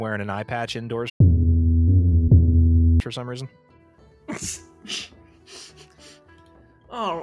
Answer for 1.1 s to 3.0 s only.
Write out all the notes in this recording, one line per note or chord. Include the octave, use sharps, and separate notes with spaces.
F2
E2
F#2
F2
E2
E2